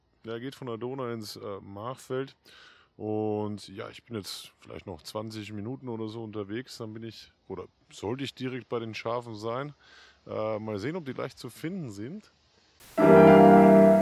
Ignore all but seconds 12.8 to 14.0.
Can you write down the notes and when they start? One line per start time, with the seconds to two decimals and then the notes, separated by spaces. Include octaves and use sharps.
12.98 G2 E3 G3 A#3 E5
13.16 G5
13.27 F5
13.57 E5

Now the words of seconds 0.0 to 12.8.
der geht von der Donau ins äh, Machfeld. Und ja, ich bin jetzt vielleicht noch 20 Minuten oder so unterwegs, dann bin ich, oder sollte ich direkt bei den Schafen sein. Äh, mal sehen, ob die leicht zu finden sind.